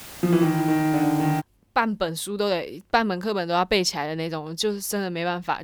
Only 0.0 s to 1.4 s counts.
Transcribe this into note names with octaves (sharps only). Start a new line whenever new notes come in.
F3
E3
D#3
D#3
D3
D#3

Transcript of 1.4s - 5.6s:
半本书都得，半本课本都要背起来的那种，就是真的没办法。